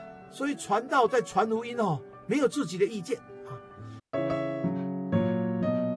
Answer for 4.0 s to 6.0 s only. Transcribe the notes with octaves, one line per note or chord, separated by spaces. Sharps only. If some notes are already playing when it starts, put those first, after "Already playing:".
C#3 E3 C#5 E5
C#5 E5
C#3 F#3
A#2 F#3 C#5
B2 F#3 D#5